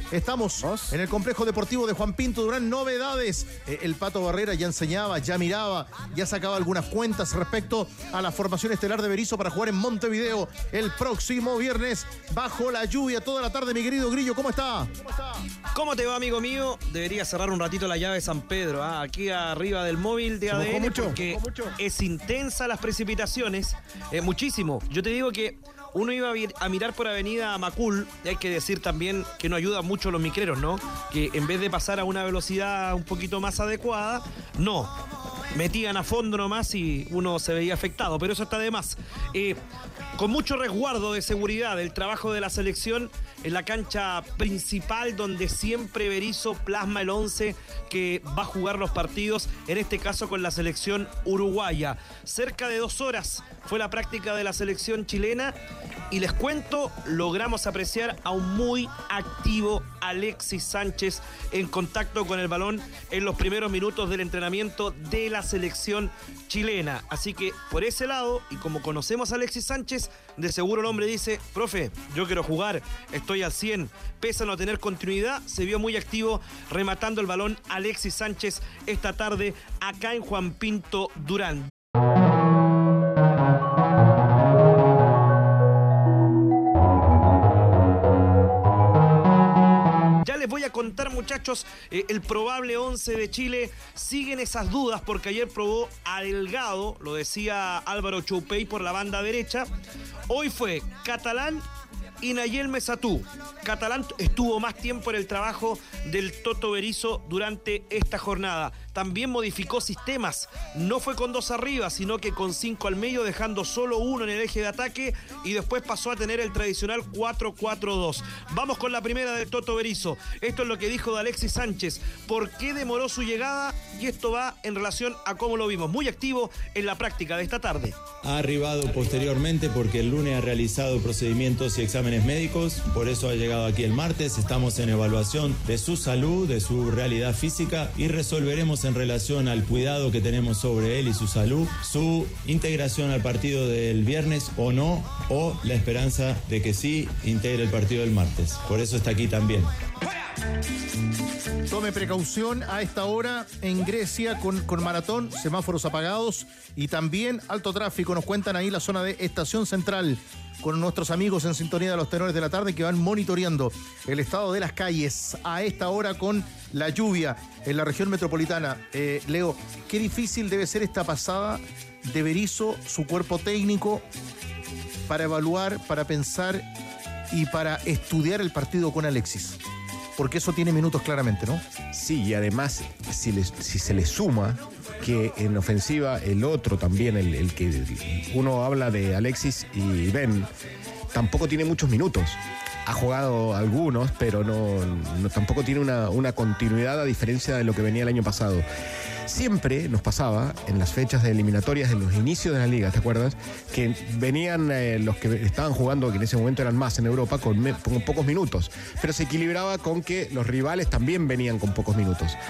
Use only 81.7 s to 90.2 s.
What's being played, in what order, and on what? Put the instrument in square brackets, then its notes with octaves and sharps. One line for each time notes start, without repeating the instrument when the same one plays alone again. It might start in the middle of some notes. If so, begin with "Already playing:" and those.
[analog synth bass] B2 [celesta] A#4
[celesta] C#5
[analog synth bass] F#3
[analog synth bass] E3 [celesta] A#4
[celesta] C#6
C#5
C#5
C#5
C#5
[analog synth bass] D#3 [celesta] C#5
[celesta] C#5
[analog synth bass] C#3
[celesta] C#5
C#6
[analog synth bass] E3 [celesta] F#5
[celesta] C#5
[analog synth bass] A#2
[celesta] C#5
[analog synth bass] B2
[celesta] C#5
[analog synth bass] B2
[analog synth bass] C#3 [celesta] D#5
[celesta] G#4
[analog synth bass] D#3
[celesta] G#5
[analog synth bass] C#3
[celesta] G#5
[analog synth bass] B2 [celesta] C#5
[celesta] C#6
C#5
C#5
B4
G#5
E5
E4
E4
E4
F#5
F#5
[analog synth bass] E2
[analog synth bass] F#2 [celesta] B5
[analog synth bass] E2 [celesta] G#5
[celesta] G#5
[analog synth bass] F#2 [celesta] E5
[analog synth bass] G#2 [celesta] A#4
[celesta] A#4
[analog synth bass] F#2 [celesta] E5
[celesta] A#4
[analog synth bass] F#2 [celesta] B4
[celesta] B4
B4
F#5
[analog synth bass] G#2 [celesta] B5
[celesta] G#5
[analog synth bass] D#3 [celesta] A#4
[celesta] A#4
[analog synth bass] F#3 [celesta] B5
[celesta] G#5
[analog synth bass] F#3 [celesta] G#5
[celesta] B5
[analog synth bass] E3 [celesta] G#5
[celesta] E5